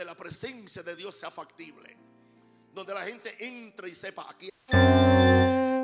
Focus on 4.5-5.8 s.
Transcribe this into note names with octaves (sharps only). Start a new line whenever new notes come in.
F#2 C4 A6